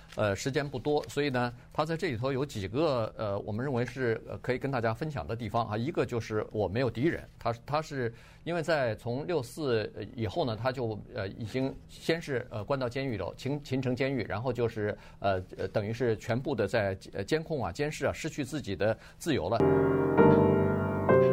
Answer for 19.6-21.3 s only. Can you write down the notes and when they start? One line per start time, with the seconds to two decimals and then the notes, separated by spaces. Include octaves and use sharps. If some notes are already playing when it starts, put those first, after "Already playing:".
Already playing: F#1 F#2 D#3 G3 A#4
20.18 G1 G2 D#3 A3 A#4
21.09 C3 F#3 C5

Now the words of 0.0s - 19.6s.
呃，时间不多，所以呢，它在这里头有几个呃，我们认为是可以跟大家分享的地方啊。一个就是我没有敌人，他他是因为在从六四以后呢，他就呃已经先是呃关到监狱里，秦秦城监狱，然后就是呃。呃，等于是全部的在监控啊、监视啊，失去自己的自由了。